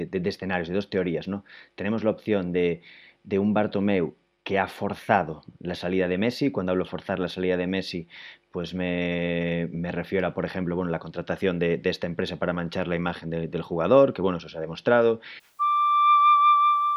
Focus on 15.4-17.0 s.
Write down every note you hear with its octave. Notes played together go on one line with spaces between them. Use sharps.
D6